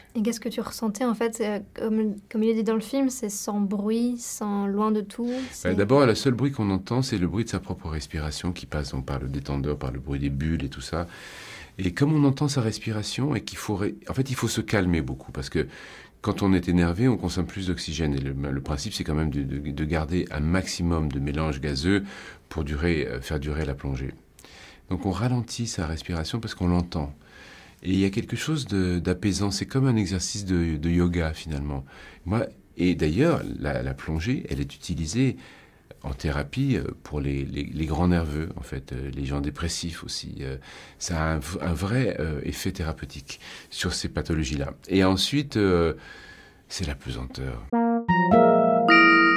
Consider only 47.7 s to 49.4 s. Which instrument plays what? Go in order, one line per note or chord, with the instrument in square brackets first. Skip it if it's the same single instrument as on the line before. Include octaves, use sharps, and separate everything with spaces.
[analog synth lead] A#3
[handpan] F3 F#3 [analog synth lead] A#5
[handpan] G#3 A#3 A#4 [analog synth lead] E5 [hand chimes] F5
[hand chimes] E4 [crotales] D#6 A#6 D7 [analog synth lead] F6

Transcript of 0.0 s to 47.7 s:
Et qu'est-ce que tu ressentais en fait euh, comme, comme il est dit dans le film, c'est sans bruit, sans loin de tout. Bah, D'abord, le seul bruit qu'on entend, c'est le bruit de sa propre respiration qui passe donc par le détendeur, par le bruit des bulles et tout ça. Et comme on entend sa respiration et qu'il faut, ré- en fait, il faut se calmer beaucoup parce que quand on est énervé, on consomme plus d'oxygène. Et le, le principe, c'est quand même de, de- de garder un maximum de mélange gazeux pour durer, euh, faire durer la plongée. Donc on ralentit sa respiration parce qu'on l'entend. Et il y a quelque chose de- d'apaisant. C'est comme un exercice de, de yoga finalement. Moi, et d'ailleurs, la, la plongée, elle est utilisée en thérapie euh, pour les, les- les grands nerveux, en fait, euh, les gens dépressifs aussi. Euh, Ça a un, un vrai effet thérapeutique sur ces pathologies-là. Et ensuite, c'est la pesanteur.